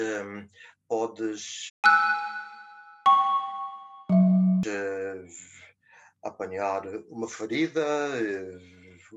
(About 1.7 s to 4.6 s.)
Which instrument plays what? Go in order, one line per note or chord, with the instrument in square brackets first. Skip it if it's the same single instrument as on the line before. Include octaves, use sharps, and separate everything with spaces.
[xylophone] G#5 E6 F#6
[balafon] G5 [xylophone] C#6
[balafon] F#3 E5